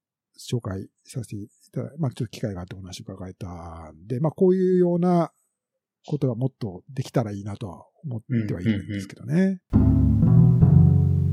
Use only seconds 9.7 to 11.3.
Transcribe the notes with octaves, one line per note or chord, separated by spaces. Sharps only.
D2 G#2 A3 C4
B2 E3
F#2 C#3 E3 F#3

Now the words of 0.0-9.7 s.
紹介させていただいまあ、ちょっと機会があってお話を伺えたんで、まあ、こういうようなことがもっとできたらいいなとは思ってはいるんですけどね。